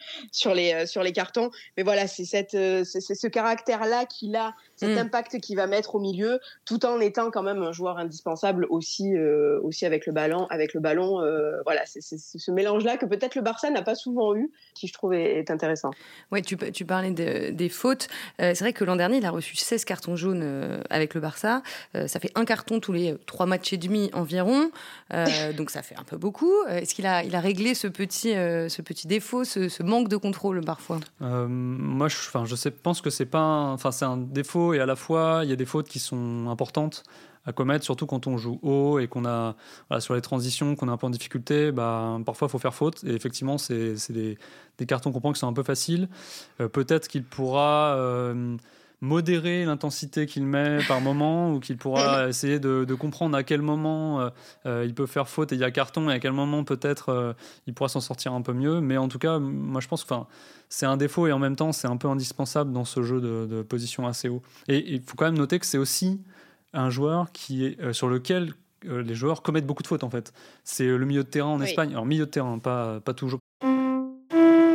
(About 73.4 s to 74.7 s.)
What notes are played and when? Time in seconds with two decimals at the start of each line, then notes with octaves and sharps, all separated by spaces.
73.62 C4
74.33 E4